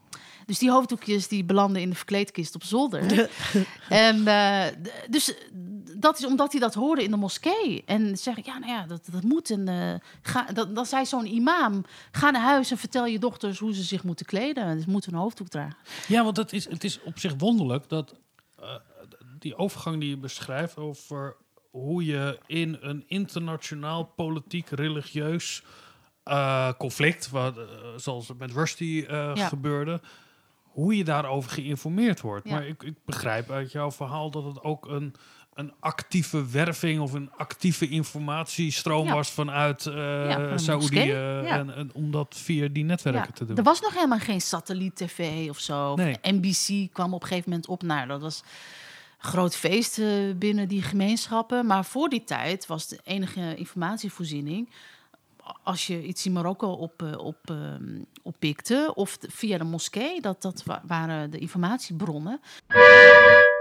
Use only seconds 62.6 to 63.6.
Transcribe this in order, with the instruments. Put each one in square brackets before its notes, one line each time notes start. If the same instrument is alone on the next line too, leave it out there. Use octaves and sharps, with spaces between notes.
[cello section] B4 D5 [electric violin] G#6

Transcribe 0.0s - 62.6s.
dus die hoofddoekjes die belanden in de verkleedkist op zolder. en dus dat is omdat hij dat hoorde in de moskee. En zeg ik, ja, nou ja, dat, dat moet. En, eh, ga, dat, dan zei zo'n imam, ga naar huis en vertel je dochters hoe ze zich moeten kleden. Dus ze moeten een hoofddoek dragen. Ja, want het is, het is op zich wonderlijk dat eh, die overgang die je beschrijft over hoe je in een internationaal politiek religieus eh, conflict, wat, eh, zoals het met Rusty Ja. gebeurde, hoe je daarover geïnformeerd wordt. Ja. Maar ik, ik begrijp uit jouw verhaal dat het ook een, een actieve werving of een actieve informatiestroom Ja. was vanuit Saoedi. Ja. en, en om dat via die netwerken te doen. Er was nog helemaal geen satelliet-tv of zo. Nee. NBC kwam op een gegeven moment op. Nou, dat was groot feest eh, binnen die gemeenschappen. Maar voor die tijd was de enige informatievoorziening... als je iets in Marokko op, eh, op, ehm, oppikte... of via de moskee, dat, dat wa- waren de informatiebronnen.